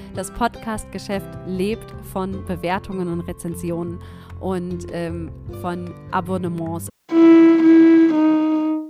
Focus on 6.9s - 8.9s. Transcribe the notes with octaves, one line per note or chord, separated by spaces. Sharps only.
E4
E4
D#4